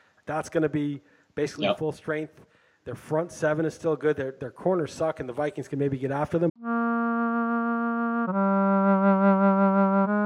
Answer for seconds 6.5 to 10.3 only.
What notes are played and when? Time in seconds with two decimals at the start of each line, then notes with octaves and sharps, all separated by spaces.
6.58 A#3
8.27 F#3
8.32 G3
10.07 G#3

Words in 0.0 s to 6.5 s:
That's going to be basically yep. full strength. Their front seven is still good. Their, their corners suck, and the Vikings can maybe get after them.